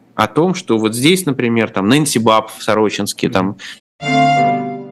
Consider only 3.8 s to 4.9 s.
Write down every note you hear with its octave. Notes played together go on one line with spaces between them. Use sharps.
D3 A3 C4 F5
B2 G3 B3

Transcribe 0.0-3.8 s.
о том, что вот здесь, например, там Нэнси Баб в Сорочинске там